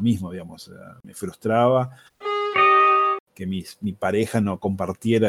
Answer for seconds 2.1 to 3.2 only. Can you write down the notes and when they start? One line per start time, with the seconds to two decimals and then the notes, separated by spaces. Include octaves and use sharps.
2.22 G#4
2.56 G4 C#5 D#5